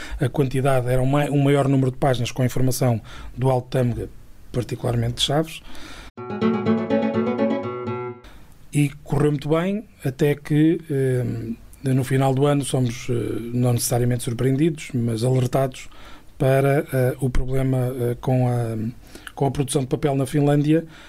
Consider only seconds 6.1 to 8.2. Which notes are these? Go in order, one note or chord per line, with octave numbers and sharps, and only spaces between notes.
B2
G#3
B2 F#3 A3
G#3
E3 F#3 A3
F#3 A3
E3 A3 C#4
A3 C#4
B2 F#3 A3
G#3 B3
B2 A3 C#4
C#4 E4
B2
B2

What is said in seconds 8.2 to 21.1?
e correu muito bem, até que eh, no final do ano somos eh, não necessariamente surpreendidos, mas alertados para uh, o problema uh, com, a, com a produção de papel na Finlândia,